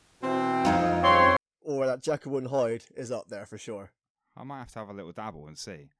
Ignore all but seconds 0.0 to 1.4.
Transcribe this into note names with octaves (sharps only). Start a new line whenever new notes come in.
B2 E3 C4
F2 D#4 F4
C#3 C4 C#5 C6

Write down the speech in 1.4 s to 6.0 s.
or that Jekyll and Hyde is up there for sure. I might have to have a little dabble and see.